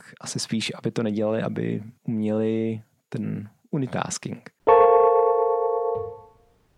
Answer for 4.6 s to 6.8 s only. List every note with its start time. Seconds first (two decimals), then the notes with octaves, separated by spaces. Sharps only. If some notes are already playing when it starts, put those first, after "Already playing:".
4.67 A4 A#4 C5 F5 A5 C#6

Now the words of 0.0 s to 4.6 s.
asi spíš, aby to nedělali, aby uměli ten unitasking.